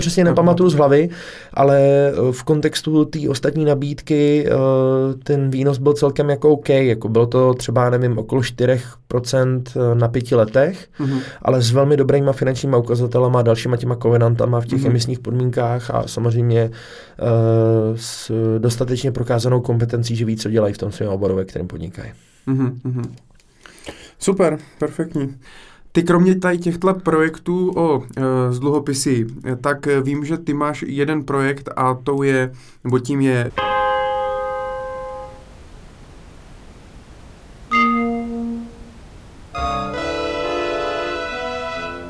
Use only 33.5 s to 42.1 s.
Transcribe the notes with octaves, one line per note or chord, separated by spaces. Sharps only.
G#4 C5
A#3 D#6 C7 F7
C2 D3 C#5 F5 D#6
D2 A2 B4 E5
F4 G#4
B3
F2